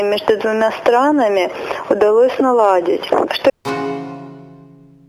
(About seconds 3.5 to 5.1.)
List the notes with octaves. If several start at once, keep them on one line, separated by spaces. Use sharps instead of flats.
C#3 E3 F3 F4 F#4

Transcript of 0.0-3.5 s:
между двумя странами удалось наладить, что